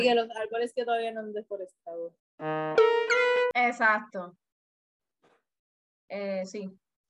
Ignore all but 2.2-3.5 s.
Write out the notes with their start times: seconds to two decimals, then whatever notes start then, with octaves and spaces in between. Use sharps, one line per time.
2.41 D#3
2.78 A4 A#4
3.10 B4 F6 C7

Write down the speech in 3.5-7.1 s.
Exacto. Eh, sí,